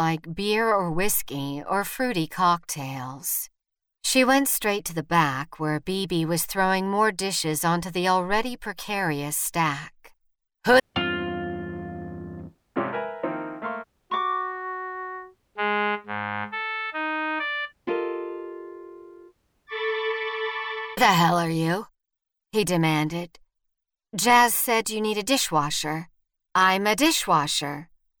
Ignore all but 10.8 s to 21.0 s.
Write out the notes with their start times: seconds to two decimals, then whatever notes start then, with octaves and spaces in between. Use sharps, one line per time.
10.96 E2 G2 C4 F4
12.76 F2 G#2 C3 G3 C#4 G4
12.93 A#4 B4 E5 G#5 A#5
13.23 D#3 F3 A#3 C4 D#4 E4
13.62 A3 A#3 F5 C6 C#6
14.11 F#4 C#6 D6
15.58 G#3
16.07 G#2
16.52 A4
16.93 D#4
17.39 D5
17.87 F4 G4 A4 A#4 D#5
19.66 A4 B5 C#6 D6 A6